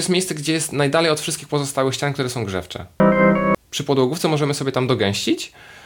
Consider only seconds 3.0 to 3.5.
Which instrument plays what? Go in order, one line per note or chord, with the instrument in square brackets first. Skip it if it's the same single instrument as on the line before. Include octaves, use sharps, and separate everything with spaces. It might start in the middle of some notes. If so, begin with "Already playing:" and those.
Already playing: [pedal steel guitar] E3 G3 C4 D#4
C5
C#5